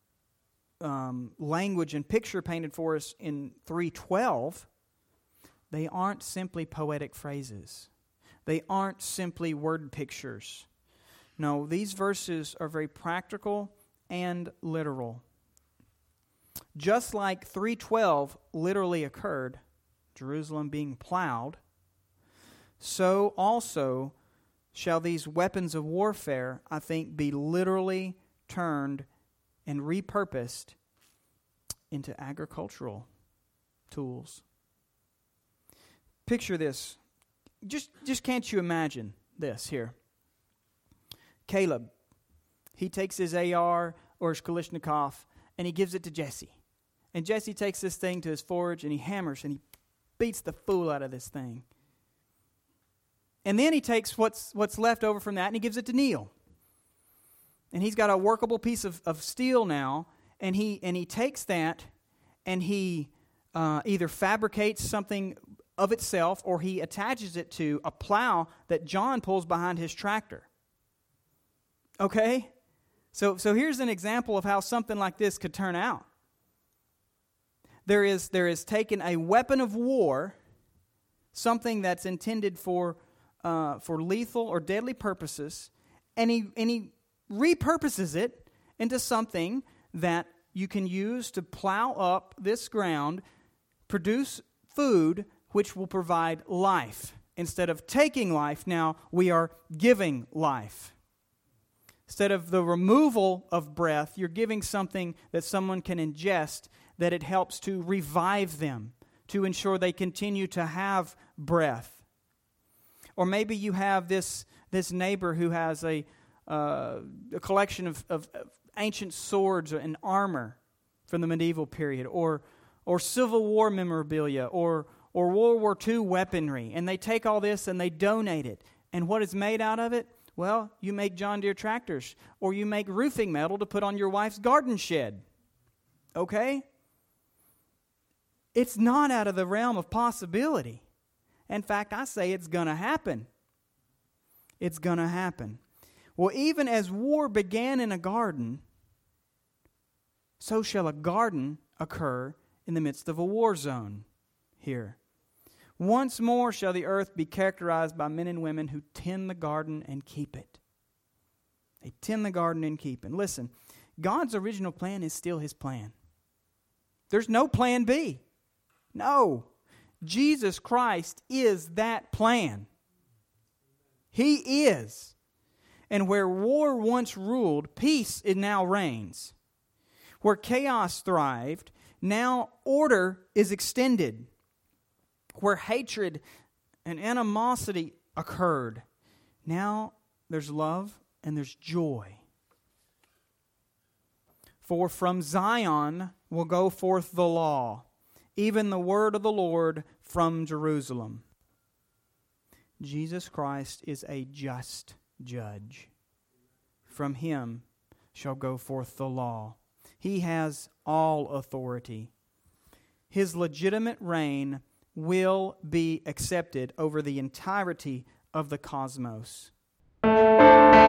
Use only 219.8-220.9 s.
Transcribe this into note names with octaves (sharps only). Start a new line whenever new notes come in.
A3
D4 A4 C5
A3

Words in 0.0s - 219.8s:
um, language and picture painted for us in 312 they aren't simply poetic phrases, they aren't simply word pictures. No, these verses are very practical and literal. Just like 312 literally occurred, Jerusalem being plowed, so also shall these weapons of warfare, I think, be literally turned and repurposed into agricultural tools. Picture this. Just, just can't you imagine this here? Caleb, he takes his AR or his Kalashnikov and he gives it to Jesse. And Jesse takes this thing to his forge and he hammers and he beats the fool out of this thing. And then he takes what's, what's left over from that and he gives it to Neil. And he's got a workable piece of, of steel now, and he, and he takes that and he uh, either fabricates something of itself or he attaches it to a plow that John pulls behind his tractor. Okay? So, so here's an example of how something like this could turn out. There is, there is taken a weapon of war, something that's intended for, uh, for lethal or deadly purposes, and he, and he repurposes it into something that you can use to plow up this ground, produce food which will provide life. Instead of taking life, now we are giving life. Instead of the removal of breath, you're giving something that someone can ingest that it helps to revive them, to ensure they continue to have breath. Or maybe you have this, this neighbor who has a, uh, a collection of, of, of ancient swords and armor from the medieval period, or, or Civil War memorabilia, or, or World War II weaponry, and they take all this and they donate it. And what is made out of it? Well, you make John Deere tractors, or you make roofing metal to put on your wife's garden shed. Okay? It's not out of the realm of possibility. In fact, I say it's going to happen. It's going to happen. Well, even as war began in a garden, so shall a garden occur in the midst of a war zone here. Once more shall the earth be characterized by men and women who tend the garden and keep it. They tend the garden and keep it. And listen, God's original plan is still his plan. There's no plan B. No. Jesus Christ is that plan. He is. And where war once ruled, peace it now reigns. Where chaos thrived, now order is extended where hatred and animosity occurred. Now there's love and there's joy. For from Zion will go forth the law, even the word of the Lord from Jerusalem. Jesus Christ is a just judge. From him shall go forth the law. He has all authority. His legitimate reign will be accepted over the entirety of the cosmos.